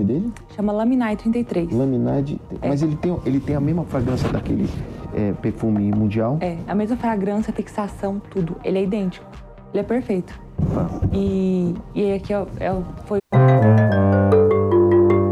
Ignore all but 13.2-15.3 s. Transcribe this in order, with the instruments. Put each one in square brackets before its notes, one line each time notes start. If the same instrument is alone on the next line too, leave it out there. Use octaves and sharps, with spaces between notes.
[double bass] C3 [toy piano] F5
[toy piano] F5
[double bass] A2 [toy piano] D#5
[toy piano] D#5
[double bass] G2 [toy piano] D5
[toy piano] C5
A4
[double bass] G2 [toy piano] G4
[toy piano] F4
F4
G4